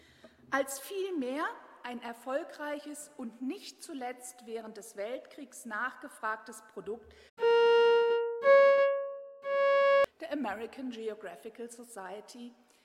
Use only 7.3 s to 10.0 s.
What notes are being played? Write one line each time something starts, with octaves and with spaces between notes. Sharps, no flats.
A#4
C#5
C#5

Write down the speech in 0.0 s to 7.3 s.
als vielmehr ein erfolgreiches und nicht zuletzt während des Weltkriegs nachgefragtes Produkt